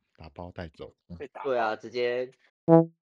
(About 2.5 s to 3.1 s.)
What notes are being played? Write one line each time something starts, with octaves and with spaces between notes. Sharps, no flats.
E3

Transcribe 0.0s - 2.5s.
打包带走。被打。对啊，直接